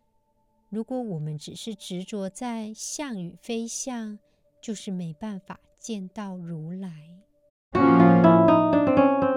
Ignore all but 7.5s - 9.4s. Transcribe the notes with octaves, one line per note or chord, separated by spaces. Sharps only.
A2 F3 A#3 C#4 F#4
F4
E4
D#4
D4
C4
C#4
C4